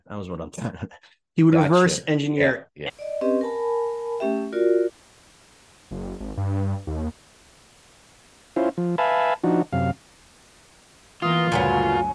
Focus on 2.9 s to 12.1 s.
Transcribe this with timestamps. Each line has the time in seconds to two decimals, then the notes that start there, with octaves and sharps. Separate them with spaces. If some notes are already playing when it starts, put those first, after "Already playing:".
2.99 D5 D#5
3.21 C4 C#4 G4 B4 D#5
3.41 A#4 G#5 A5 B5
4.19 A3 C#4 G4 E5 G5
4.53 F4 F#4 A#4 D5
5.91 F#1
6.20 G#1
6.37 G2
6.87 D#2
8.56 C#4 E4 F4 C5
8.77 F3
8.98 B4 E5 F5 G#5 A5 B5
9.44 F3 D4 D#4 F#4
9.73 F#2 C3 F5
11.22 E3 A#3 B3 F4 D#6
11.52 G1 D2 A#2 C#3 F#3 B3 G#5